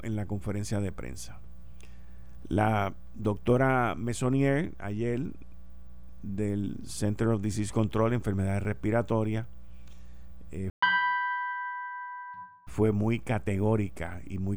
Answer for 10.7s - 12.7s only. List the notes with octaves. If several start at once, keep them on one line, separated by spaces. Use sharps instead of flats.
B5 G6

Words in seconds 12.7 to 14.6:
fue muy categórica y muy